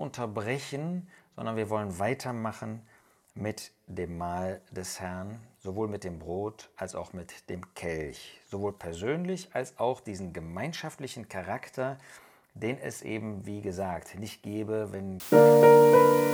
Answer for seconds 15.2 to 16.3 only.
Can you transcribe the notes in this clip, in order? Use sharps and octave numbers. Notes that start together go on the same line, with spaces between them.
D3 A#3 D4 A#4
A#4
B4